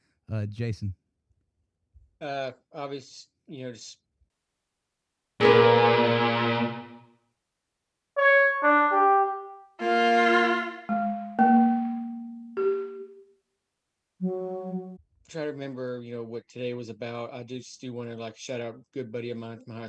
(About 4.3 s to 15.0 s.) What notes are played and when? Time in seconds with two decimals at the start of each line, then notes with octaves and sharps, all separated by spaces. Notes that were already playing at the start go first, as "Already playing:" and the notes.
5.41 A#2 G#4 A#4 B4
8.17 C#5
8.63 D4
8.92 G4
9.81 A#3 F4
10.89 G#3
11.39 A#3
12.57 G4
14.21 F#3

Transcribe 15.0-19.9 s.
try to remember, you know, what today was about. I just do want to like shout out a good buddy of mine from high